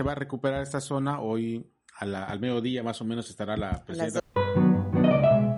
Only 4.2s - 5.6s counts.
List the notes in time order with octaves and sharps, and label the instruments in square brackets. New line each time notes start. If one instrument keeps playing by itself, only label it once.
[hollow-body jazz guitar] G2 B4
D#3 F#3 B3 D4
G2
D#3 F#3 B3 D4
D#5
C#2 D5
E5
B2 G#3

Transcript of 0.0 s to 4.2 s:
va a recuperar esta zona. Hoy al mediodía más o menos estará la presidenta